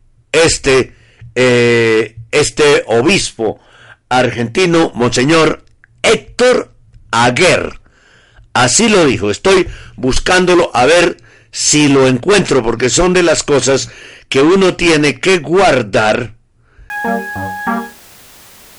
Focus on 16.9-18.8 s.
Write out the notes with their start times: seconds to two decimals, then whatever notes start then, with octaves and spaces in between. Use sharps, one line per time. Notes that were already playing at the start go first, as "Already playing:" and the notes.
Already playing: G#5
17.04 G3 A#3
17.35 G2
17.67 G3 A#3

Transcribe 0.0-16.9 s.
este, eh, este obispo argentino, Monseñor Héctor Aguer. Así lo dijo. Estoy buscándolo a ver si lo encuentro, porque son de las cosas que uno tiene que guardar